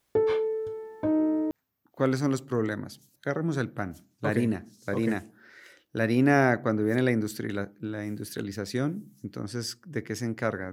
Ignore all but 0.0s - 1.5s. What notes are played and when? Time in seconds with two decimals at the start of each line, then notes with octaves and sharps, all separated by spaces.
0.15 A4
1.03 D#4